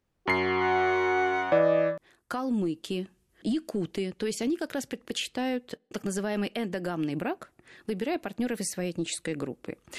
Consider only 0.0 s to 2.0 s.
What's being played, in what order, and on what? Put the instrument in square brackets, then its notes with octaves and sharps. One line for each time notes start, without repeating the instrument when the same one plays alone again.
[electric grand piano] F#2 C7 [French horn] F#4
[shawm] F#5
[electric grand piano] E3 [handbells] D5 [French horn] D#5